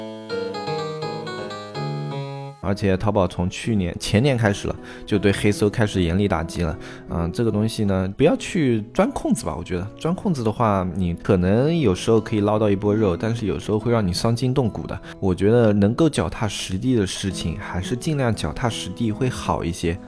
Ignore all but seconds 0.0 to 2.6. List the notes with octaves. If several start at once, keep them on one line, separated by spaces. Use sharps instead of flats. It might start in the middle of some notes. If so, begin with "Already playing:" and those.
Already playing: A2
G2 A#4
G#4
D#3 G#4
G4
A1 G#4
F#4
G#2
G4
D2 G#4
C#3